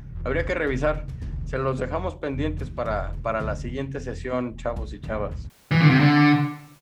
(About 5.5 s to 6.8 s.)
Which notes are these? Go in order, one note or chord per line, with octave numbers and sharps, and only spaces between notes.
E3
D3
C3
D3